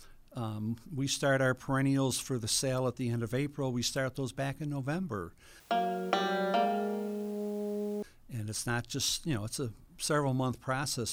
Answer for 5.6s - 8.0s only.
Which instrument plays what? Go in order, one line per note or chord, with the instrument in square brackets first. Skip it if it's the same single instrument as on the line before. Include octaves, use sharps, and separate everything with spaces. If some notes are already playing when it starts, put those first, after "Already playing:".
[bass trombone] F#3 [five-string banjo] A#3
[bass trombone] F#3 [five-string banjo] G3
[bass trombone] G#3 [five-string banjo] A#3